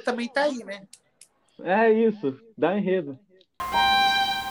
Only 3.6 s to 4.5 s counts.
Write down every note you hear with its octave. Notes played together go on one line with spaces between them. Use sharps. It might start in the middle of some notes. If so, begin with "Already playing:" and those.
Already playing: C6
G5 A#5